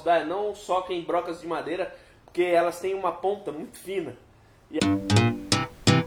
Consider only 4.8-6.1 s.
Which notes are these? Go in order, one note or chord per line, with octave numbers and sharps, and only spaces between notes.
G2
G#2
A#2
C3 E3
C3 E3